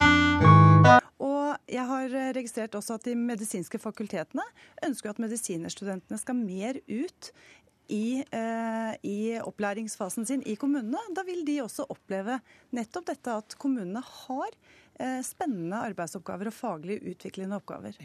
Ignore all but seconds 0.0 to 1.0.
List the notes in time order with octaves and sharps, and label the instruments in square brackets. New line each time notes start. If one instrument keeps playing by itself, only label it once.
[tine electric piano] F2 [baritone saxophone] D4
[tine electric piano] G#2 D#3 C#6 [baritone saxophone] E3
[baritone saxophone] B3 [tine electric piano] D#5